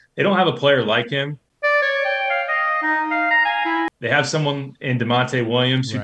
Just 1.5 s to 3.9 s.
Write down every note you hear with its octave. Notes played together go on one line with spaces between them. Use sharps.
D5
C#5
G5
F5
D#5
D#4
F5
A#5
G#5
E4